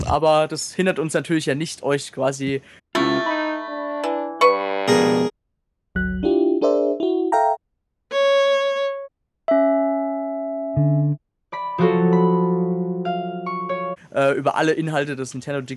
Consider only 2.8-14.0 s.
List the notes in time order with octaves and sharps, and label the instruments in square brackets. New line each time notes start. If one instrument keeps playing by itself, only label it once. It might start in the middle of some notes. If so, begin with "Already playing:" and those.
[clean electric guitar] C3 C#4 F4 [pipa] A3 E4
[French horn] D#4 [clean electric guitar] B5
[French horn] D4
[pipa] E3
[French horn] G2 [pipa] B4 C#6
[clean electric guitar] F2 B2 [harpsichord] G#4 A#4
[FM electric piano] G#1 D2 F#3 F#6
D4 E4 F4 G4
D4 G#4 A#4 C5 D5 E5
E4 F#4
A4 E5 F5 G5 A#5
[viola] C#5
[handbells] C#4 E5
[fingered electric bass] D3
[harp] D5 B5 B6
F3 F#3 F4 F#4 A4 C#5
B5
F5
C#6
C#5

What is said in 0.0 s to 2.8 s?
Aber das hindert uns natürlich ja nicht, euch quasi